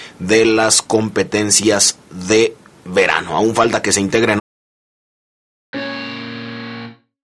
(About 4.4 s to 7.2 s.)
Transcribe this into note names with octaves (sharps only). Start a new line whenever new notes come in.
A#2 C#4 C#5